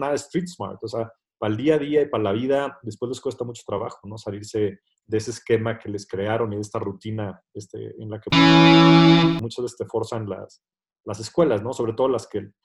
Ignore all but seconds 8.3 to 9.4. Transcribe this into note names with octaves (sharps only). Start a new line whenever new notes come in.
E3 C#4